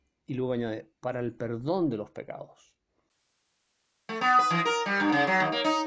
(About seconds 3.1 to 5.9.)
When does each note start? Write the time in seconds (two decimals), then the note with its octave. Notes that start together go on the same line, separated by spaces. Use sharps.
4.09 A3
4.21 B3
4.39 B4
4.50 E3
4.65 A#4
4.86 G3
5.00 G2
5.12 C#3
5.27 F#3
5.40 D#2
5.52 A#3
5.64 D#4